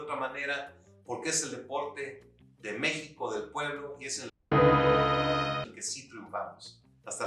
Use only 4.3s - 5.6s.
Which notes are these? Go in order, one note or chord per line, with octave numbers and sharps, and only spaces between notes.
C#2 D3 B4 D#5